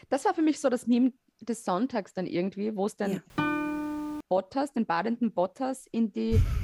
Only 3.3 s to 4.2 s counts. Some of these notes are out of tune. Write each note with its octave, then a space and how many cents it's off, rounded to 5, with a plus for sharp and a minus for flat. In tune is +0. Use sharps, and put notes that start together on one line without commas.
D4 +35